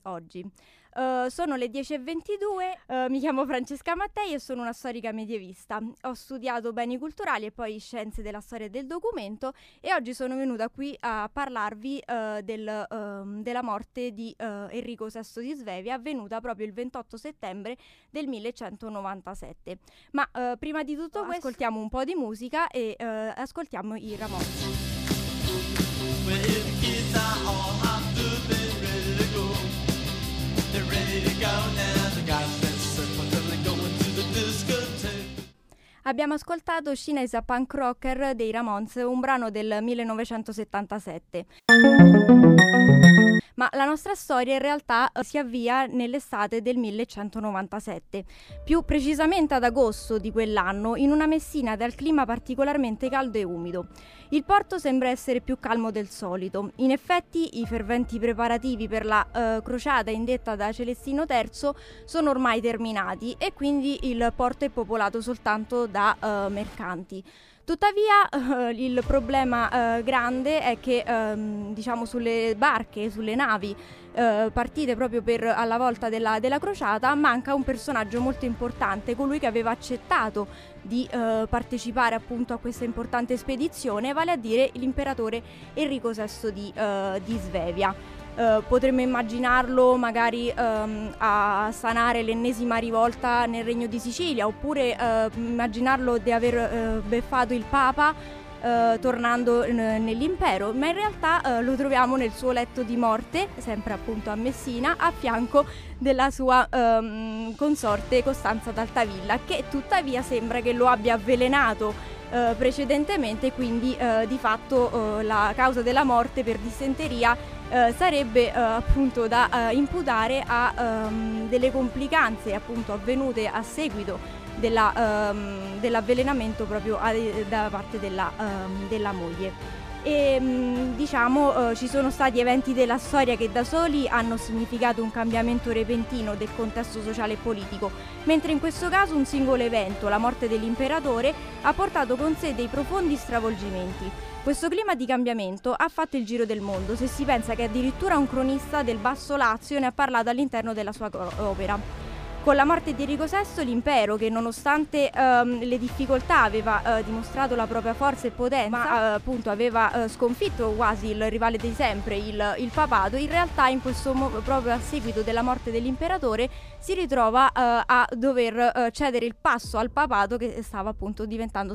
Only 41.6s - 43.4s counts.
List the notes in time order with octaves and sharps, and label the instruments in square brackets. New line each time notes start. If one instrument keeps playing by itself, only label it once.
[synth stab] A#3 A6
C#4
F3
G#3
B3
E3
F#3 A#6
B3
C#3
F3 A#6
A3